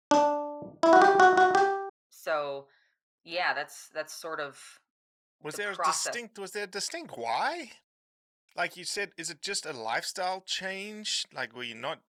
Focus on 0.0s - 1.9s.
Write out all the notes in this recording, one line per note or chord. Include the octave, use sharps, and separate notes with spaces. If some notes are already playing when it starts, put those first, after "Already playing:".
D4
E4
F#4
G4
F#4
F#4
G4